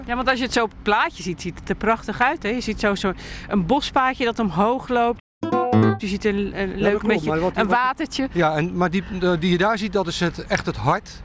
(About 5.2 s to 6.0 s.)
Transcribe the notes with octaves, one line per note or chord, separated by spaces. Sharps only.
E4
B3 F4
A2
G4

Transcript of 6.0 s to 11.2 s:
Je ziet een, een leuk klopt, beetje, wat- een wat- watertje. Ja, en, maar die, de- die je daar ziet, dat is het, echt het hart